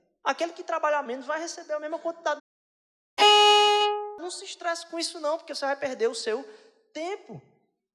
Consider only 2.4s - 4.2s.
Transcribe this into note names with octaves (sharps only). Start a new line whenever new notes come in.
G#4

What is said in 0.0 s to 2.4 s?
Aquele que trabalha menos vai receber a mesma quantidade.